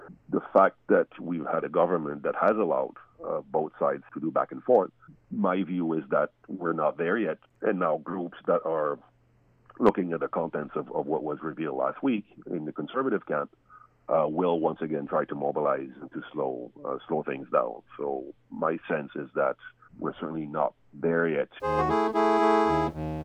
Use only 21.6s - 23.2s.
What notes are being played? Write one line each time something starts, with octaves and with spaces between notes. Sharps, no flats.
D#2 G#4 C5
F#4
A3 E4 G#4
A3 E4 G#4
A3
D#2
D#2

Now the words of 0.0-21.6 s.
the fact that we've had a government that has allowed uh, both sides to do back and forth, my view is that we're not there yet. And now groups that are looking at the contents of, of what was revealed last week in the conservative camp uh, will once again try to mobilize and to slow uh, slow things down. So my sense is that we're certainly not there yet.